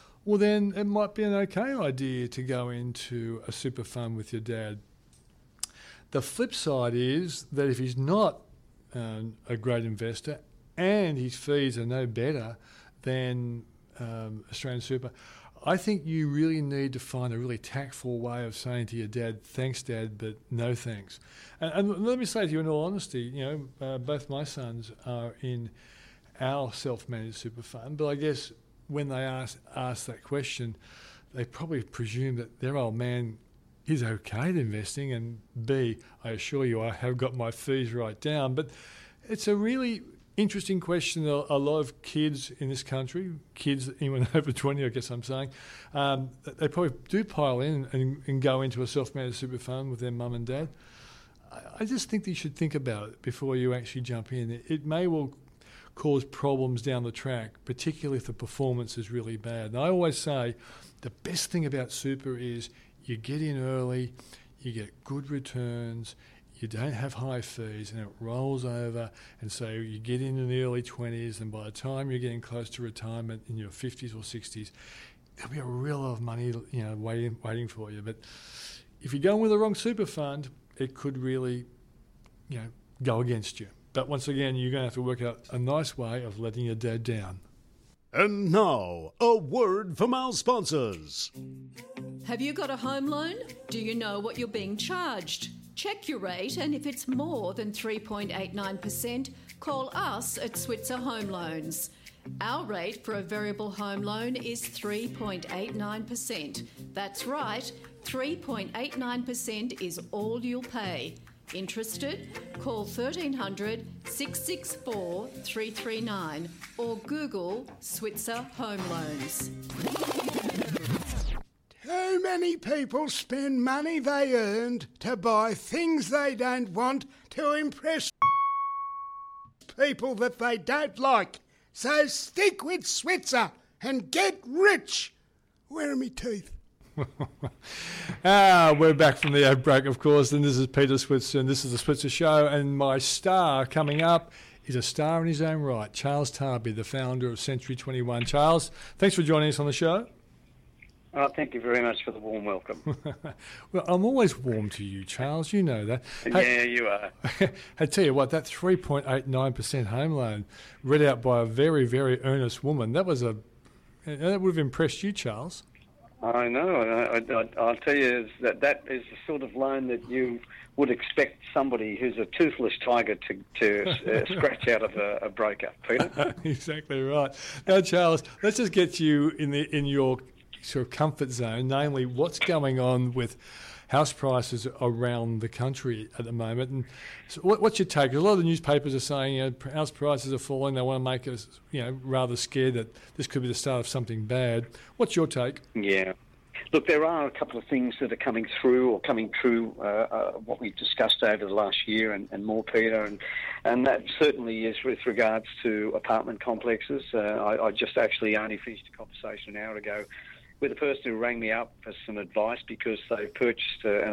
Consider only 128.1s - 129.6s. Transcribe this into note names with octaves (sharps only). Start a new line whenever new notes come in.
C#6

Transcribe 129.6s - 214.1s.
people that they don't like. So stick with Switzer and get rich. Where are my teeth? Ah, we're back from the ad break, of course, and this is Peter Switzer, and this is the Switzer Show, and my star coming up is a star in his own right, Charles Tarbey, the founder of Century 21. Charles, thanks for joining us on the show. Oh, thank you very much for the warm welcome. Well, I'm always warm to you, Charles. You know that. yeah, you are. I tell you what, that 3.89% home loan read out by a very, very earnest woman, that was a. That would have impressed you, Charles. I know. I, I, I'll tell you that that is the sort of loan that you would expect somebody who's a toothless tiger to, to uh, scratch out of a, a broker, Peter. exactly right. Now, Charles, let's just get you in the in your sort of comfort zone, namely what's going on with house prices around the country at the moment. And so what, what's your take? A lot of the newspapers are saying you know, house prices are falling. They want to make us, you know, rather scared that this could be the start of something bad. What's your take? Yeah. Look, there are a couple of things that are coming through or coming true, uh, uh, what we've discussed over the last year and, and more, Peter, and, and that certainly is with regards to apartment complexes. Uh, I, I just actually only finished a conversation an hour ago with a person who rang me up for some advice because they purchased uh, an